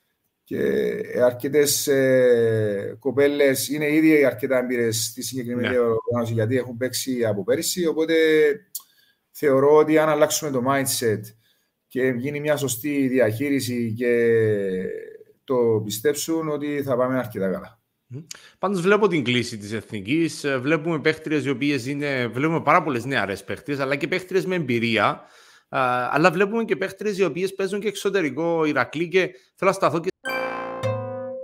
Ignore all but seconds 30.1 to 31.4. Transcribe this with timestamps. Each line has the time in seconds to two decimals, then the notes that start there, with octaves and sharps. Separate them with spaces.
30.25 A#1 C4 C5 G6 D7
30.83 A2 B3 C5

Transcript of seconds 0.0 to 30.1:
και αρκετές ε, κοπέλες είναι ήδη αρκετά εμπειρέ στη συγκεκριμένη ναι. οργάνωση γιατί έχουν παίξει από πέρυσι. Οπότε θεωρώ ότι αν αλλάξουμε το mindset και γίνει μια σωστή διαχείριση και το πιστέψουν ότι θα πάμε αρκετά καλά. Πάντως βλέπω την κλίση της εθνικής. Ε, βλέπουμε παίχτριες οι οποίες είναι. Βλέπουμε πάρα πολλές νεαρές παίχτριες, αλλά και παίχτριες με εμπειρία αλλά βλέπουμε και παίχτρε οι οποίες παίζουν και εξωτερικό Ηρακλή και θέλω να σταθώ και